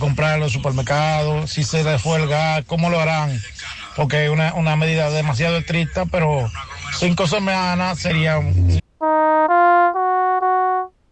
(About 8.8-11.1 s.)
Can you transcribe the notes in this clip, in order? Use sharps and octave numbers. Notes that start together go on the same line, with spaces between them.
D#4
F4
F#4
F#4